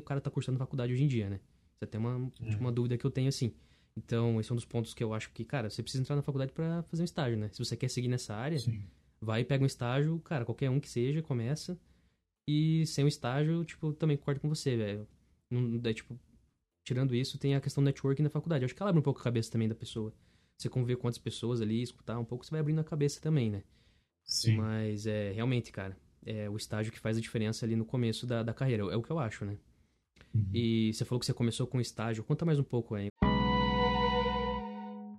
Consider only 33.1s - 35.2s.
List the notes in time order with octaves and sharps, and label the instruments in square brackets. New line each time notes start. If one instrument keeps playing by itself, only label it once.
[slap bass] B1 C#3 [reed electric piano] G#3 [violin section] B4 F#5 A#5 [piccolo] B5